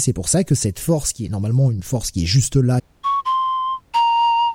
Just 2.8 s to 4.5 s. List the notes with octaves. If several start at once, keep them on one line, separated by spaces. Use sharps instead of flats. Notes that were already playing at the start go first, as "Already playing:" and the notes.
C#6
C6
A#5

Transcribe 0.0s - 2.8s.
C'est pour ça que cette force, qui est normalement une force qui est juste là,